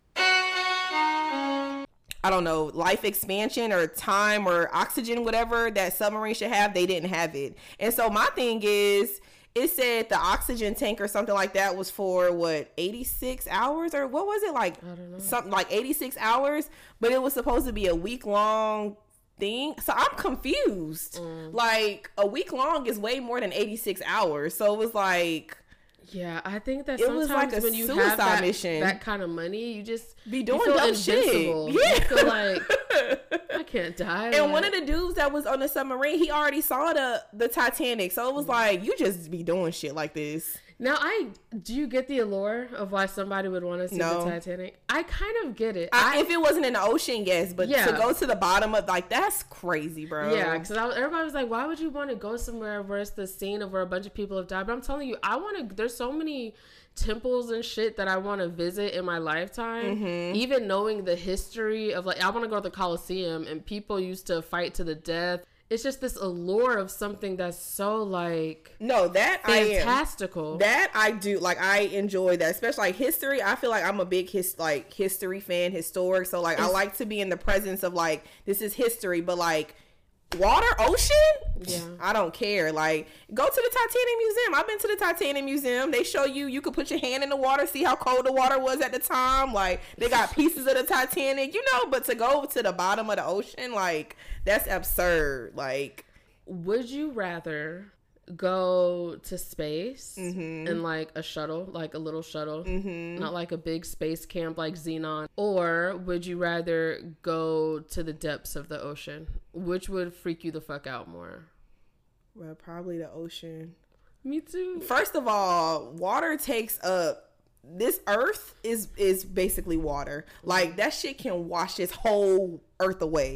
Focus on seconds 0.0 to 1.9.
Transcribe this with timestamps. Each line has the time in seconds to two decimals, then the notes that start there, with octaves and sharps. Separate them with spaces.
0.16 F#4
0.54 F#4
0.92 D#4
1.31 C#4